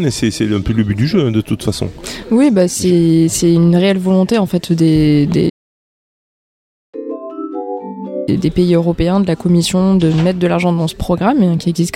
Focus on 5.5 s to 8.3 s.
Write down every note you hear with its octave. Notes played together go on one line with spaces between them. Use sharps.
C4 D4 E4 A4 A#4 C5
G4 E5 C6
C#4 D#4 E4 G4 E6
D4 G4 B4 F#5 G#5
G3 B3 C4 A4 A5
C4 D4 F#4 C5 D5